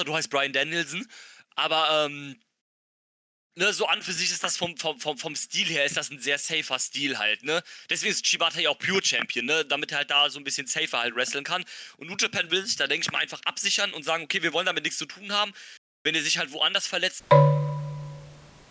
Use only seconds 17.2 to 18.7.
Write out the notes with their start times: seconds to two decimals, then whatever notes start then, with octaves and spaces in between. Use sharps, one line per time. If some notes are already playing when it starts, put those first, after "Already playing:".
17.31 D3 C#5 D5 B5